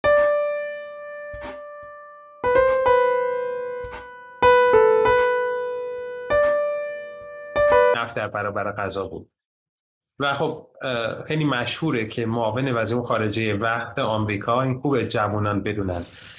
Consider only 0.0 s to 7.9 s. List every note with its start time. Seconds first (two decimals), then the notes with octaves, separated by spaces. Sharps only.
0.04 D5
2.44 B4
2.55 C5
2.86 B4
4.42 B4
4.73 A4
5.05 B4
6.30 D5
7.56 D5
7.72 B4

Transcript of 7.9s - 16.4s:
نفت در برابر غذا بود. و خب خیلی مشهوره که معاون وزیر خارجه وقت آمریکا این خوب جوانان بدونن.